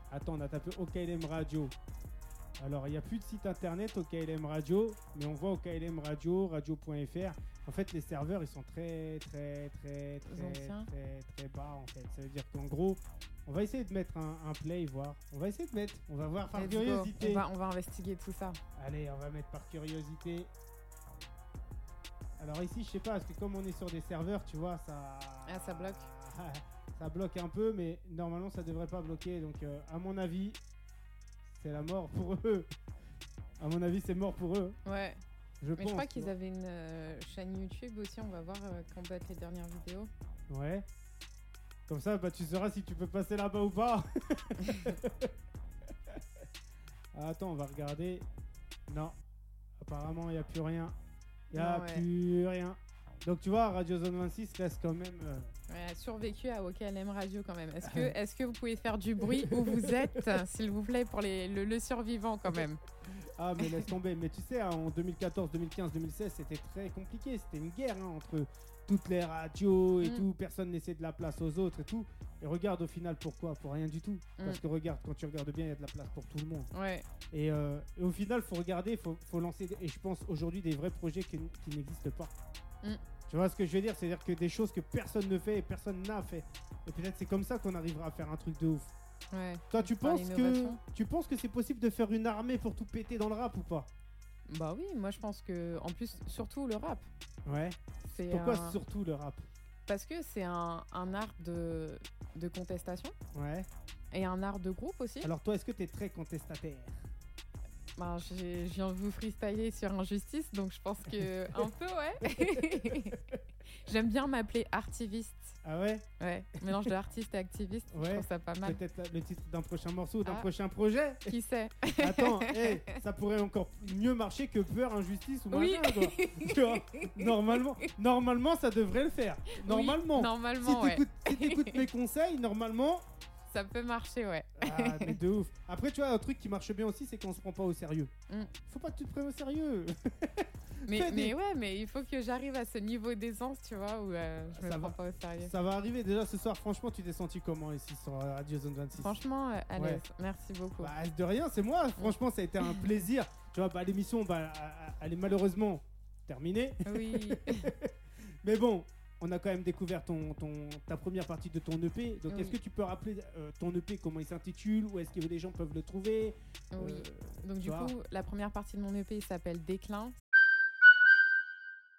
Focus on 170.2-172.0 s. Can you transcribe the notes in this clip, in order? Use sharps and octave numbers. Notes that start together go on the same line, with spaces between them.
G6
F#6
G6